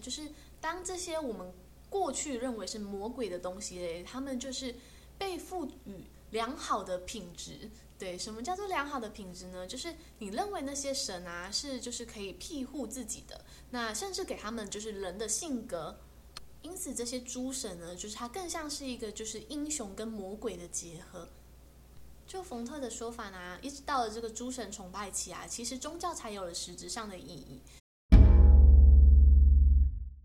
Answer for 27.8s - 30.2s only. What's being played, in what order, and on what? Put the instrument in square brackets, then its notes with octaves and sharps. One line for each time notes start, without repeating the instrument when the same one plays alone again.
[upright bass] G1 C#2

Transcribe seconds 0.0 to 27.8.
就是当这些我们过去认为是魔鬼的东西嘞，他们就是被赋予良好的品质。对，什么叫做良好的品质呢？就是你认为那些神啊是就是可以庇护自己的，那甚至给他们就是人的性格。因此这些诸神呢，就是它更像是一个就是英雄跟魔鬼的结合。就冯特的说法呢，一直到了这个诸神崇拜期啊，其实宗教才有了实质上的意义。